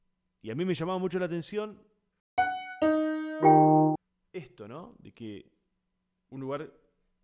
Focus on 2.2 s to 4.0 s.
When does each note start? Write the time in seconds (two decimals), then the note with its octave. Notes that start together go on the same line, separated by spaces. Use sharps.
2.38 F#5
2.82 D#4
3.43 D#3 F4 G4 G5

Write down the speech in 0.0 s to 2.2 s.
y a mí me llamaba mucho la atención